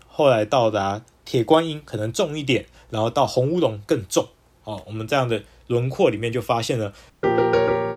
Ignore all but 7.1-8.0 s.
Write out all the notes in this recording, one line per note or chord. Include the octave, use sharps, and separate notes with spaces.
A#2 F3 G4 A#4
G4 A#4
A#4 C#5
G4 A#4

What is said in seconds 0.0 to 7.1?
后来到达铁观音，可能重一点，然后到红乌龙更重。哦，我们这样的轮廓里面就发现了，